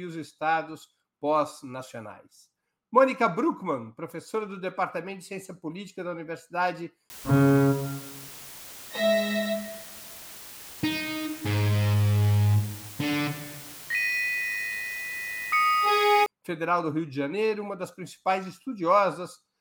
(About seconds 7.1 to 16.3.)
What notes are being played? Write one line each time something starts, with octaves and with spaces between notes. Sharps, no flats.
C#3
G#3 E5 A#6
D#4
G#2
D3
A#6 B6 D#7
D#6 C#7
G#4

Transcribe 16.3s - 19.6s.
Federal do Rio de Janeiro, uma das principais estudiosas